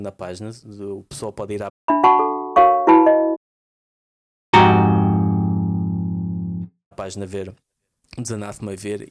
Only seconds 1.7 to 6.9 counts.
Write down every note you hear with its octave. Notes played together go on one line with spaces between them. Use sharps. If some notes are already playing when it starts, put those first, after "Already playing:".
D4 E5 B5
F#4 F#5 A5 B5 C#6
A4
F#4 A#4 C#5 F5 C#6
E4 F#4 B4 A5 B5
D#5
F2 G#2 F#4 G4 A#5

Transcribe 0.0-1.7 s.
na página, o pessoal pode ir à